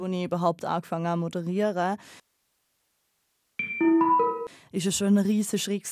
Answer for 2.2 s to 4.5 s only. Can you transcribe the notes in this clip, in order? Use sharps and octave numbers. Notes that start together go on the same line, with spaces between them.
D7
E4
B5
A#4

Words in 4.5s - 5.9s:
Ist ja schon ein riesiger Schritt.